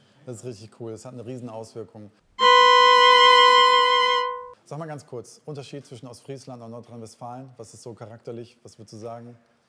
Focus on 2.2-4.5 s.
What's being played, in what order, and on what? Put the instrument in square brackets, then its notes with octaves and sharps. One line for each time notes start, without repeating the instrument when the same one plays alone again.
[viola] B4 C6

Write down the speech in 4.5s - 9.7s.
Sag mal ganz kurz, Unterschied zwischen Ostfriesland und Nordrhein-Westfalen. Was ist so charakterlich? Was würdest du sagen?